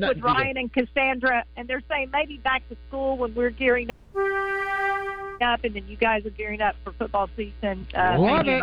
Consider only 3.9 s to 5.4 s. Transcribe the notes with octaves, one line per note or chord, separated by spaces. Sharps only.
G4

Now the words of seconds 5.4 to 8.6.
up, and then you guys are gearing up for football season uh, Love maybe in it.